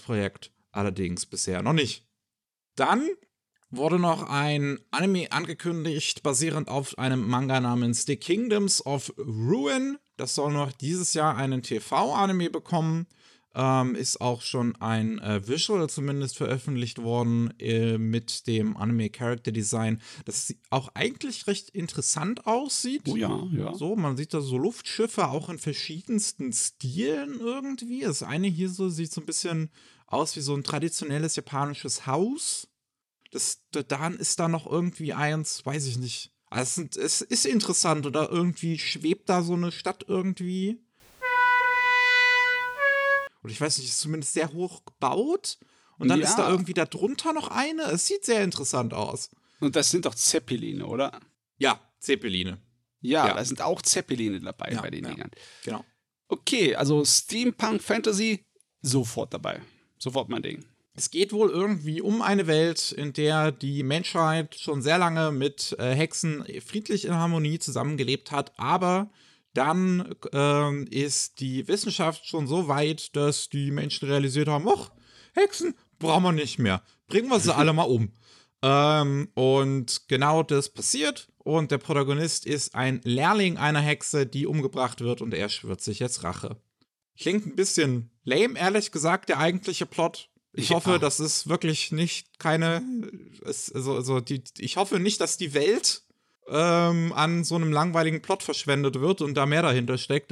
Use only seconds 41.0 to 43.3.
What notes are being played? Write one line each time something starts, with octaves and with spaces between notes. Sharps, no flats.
B4
B4
C#5